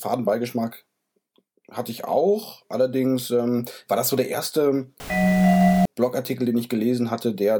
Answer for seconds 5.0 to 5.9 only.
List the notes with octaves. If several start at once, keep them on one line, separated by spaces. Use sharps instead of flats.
F#3 D#5
F#3
F#3 F5
F#3